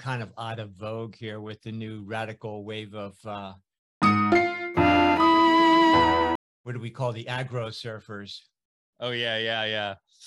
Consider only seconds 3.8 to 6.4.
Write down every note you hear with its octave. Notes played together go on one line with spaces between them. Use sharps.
G#2 D#6 C#7
F4 C7
F2 D4 F5
E4 B5 D#6
E2